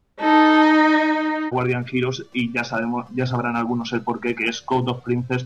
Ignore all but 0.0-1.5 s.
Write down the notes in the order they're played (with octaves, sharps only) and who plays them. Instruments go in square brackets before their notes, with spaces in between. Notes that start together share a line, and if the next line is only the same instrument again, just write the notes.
[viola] D#4 [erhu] A4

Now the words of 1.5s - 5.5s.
Guardian Heroes y ya, sabemos, ya sabrán algunos el porqué, que es Code of Princess